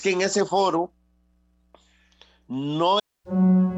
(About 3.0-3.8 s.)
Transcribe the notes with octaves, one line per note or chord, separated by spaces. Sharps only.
F#3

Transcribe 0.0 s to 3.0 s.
que en ese foro no